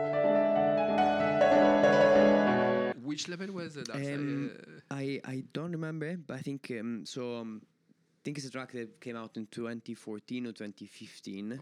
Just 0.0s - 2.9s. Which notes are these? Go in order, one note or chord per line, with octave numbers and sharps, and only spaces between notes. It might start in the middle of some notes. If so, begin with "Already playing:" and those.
Already playing: D3 E5
D5
G#3 D4
E5
D3 F#5
G#5
G#3 D4
F#5
D3 E5
C#5
G#3 D4
B4
D3 C#5
B4
C#5
G#3 D4
B2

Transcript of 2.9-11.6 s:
Which level was it? Um, Side? I, I don't remember, but I think um, so. Um, think it's a track that came out in 2014 or 2015.